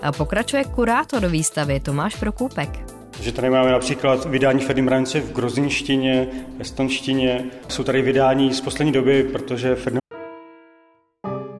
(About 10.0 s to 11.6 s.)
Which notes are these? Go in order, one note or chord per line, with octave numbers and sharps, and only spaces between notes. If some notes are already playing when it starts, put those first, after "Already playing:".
E4 A#4
C3 G3 G#4 D5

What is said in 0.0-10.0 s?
Pokračuje kurátor výstavy Tomáš Prokůpek. Že tady máme například vydání Ferdy Mravence v grozinštině, estonštině. Jsou tady vydání z poslední doby, protože Ferdy